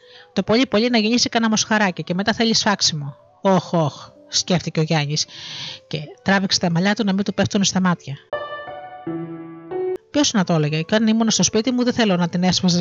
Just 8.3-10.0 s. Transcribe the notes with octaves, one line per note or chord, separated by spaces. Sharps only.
D5
F#5
E3
F#4